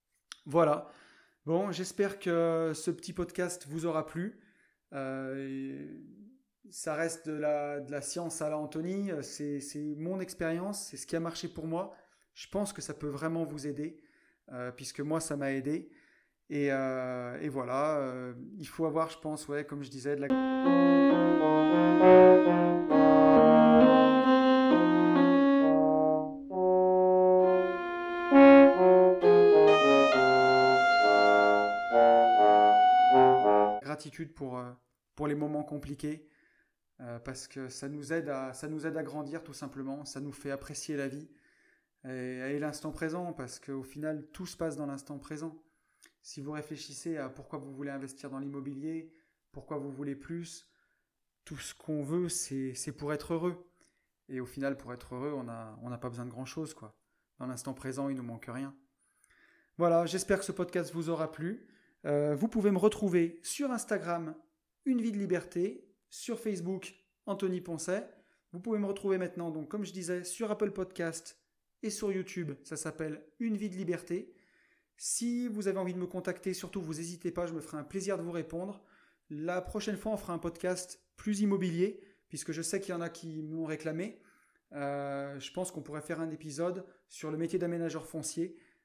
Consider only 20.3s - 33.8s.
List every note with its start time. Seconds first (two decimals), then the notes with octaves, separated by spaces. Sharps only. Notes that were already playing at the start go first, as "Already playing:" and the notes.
Already playing: C4
20.65 F3 C#4
21.09 F3 D#4
21.40 D#3
21.70 F3
22.00 F#3
22.45 F3
22.90 D#3 C#4
23.36 A#3
23.80 C4
24.25 C4
24.71 F3 D#4
25.15 C#4
25.61 D#3
26.51 F#3
27.41 F4
28.32 C#4
28.76 F#3
29.21 F3 G#4
29.52 D#3
29.67 D#5
29.82 C#3
30.12 C3 F5
31.02 G#2
31.92 A#2 F#5
32.37 G#2
33.13 C3
33.43 G#2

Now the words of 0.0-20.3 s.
Voilà. Bon, j'espère que ce petit podcast vous aura plu. Euh, ça reste de la, de la science à la Anthony, c'est mon expérience, c'est ce qui a marché pour moi. Je pense que ça peut vraiment vous aider, euh, puisque moi, ça m'a aidé. Et, euh, et voilà, il faut avoir, je pense, ouais, comme je disais, de la